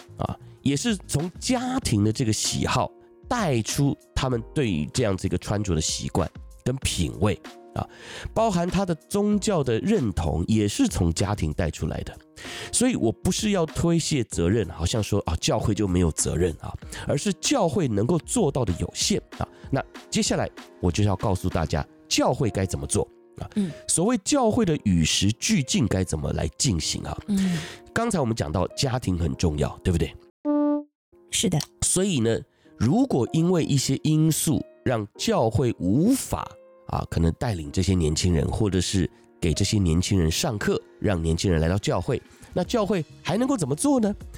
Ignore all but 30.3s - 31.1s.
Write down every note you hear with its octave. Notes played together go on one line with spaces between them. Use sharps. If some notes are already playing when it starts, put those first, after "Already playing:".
D4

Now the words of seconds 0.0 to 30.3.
啊，也是从家庭的这个喜好带出他们对于这样子一个穿着的习惯跟品味。啊，包含他的宗教的认同，也是从家庭带出来的，所以我不是要推卸责任，好像说啊，教会就没有责任啊，而是教会能够做到的有限啊。那接下来我就要告诉大家，教会该怎么做啊？嗯，所谓教会的与时俱进该怎么来进行啊？嗯，刚才我们讲到家庭很重要，对不对？